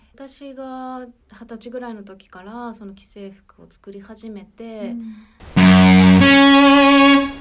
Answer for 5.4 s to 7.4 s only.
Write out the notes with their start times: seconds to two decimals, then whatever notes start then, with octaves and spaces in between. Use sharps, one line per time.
5.57 F#2
6.21 C#4